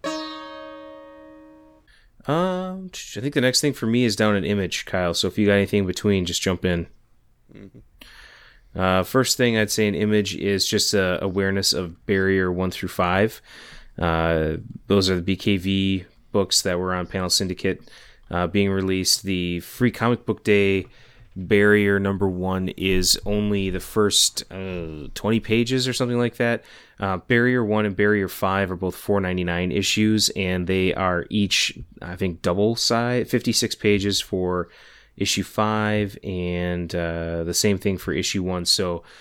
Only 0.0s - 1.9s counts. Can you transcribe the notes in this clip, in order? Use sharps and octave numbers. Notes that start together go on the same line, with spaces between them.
D#4 C#5